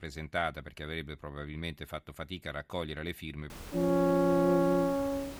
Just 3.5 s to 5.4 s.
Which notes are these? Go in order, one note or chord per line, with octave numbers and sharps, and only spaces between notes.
F3 C#4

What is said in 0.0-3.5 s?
presentata perché avrebbe probabilmente fatto fatica a raccogliere le firme